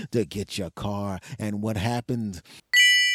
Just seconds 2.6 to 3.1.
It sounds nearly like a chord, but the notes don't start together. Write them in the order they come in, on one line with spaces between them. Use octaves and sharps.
B6 F#7 D7